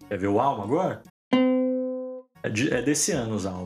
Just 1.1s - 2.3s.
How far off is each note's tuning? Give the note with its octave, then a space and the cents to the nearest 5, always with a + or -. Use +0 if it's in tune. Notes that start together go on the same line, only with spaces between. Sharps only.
C4 -35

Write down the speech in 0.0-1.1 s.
Quer ver o álbum agora?